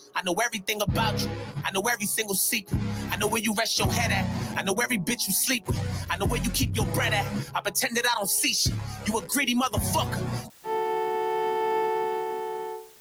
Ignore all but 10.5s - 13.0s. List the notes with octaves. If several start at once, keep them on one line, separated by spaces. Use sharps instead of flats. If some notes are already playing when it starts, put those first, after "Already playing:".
F#4 A4